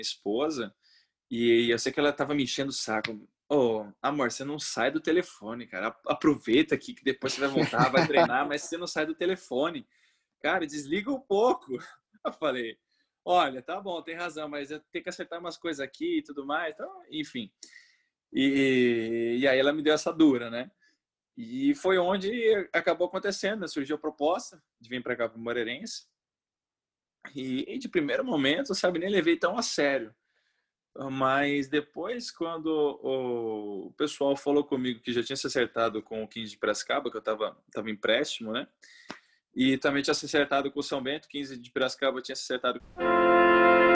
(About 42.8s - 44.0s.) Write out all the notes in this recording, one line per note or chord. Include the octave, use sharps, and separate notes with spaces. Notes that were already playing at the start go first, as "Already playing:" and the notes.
A2 F3 C4 F4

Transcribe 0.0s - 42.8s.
esposa e eu sei que ela estava me enchendo o saco. Ô, oh, amor, você não sai do telefone, cara. Aproveita aqui que depois você vai voltar, vai treinar, mas você não sai do telefone. Cara, desliga um pouco. Eu falei, olha, tá bom, tem razão, mas eu tenho que acertar umas coisas aqui e tudo mais, então, enfim. E, e aí ela me deu essa dura, né? E foi onde acabou acontecendo, surgiu a proposta de vir para cá para Moreirense. E, e, de primeiro momento, sabe, nem levei tão a sério. Mas depois, quando o pessoal falou comigo que já tinha se acertado com o 15 de Piracicaba, que eu estava tava empréstimo, né? E também tinha se acertado com o São Bento, 15 de Piracicaba tinha se acertado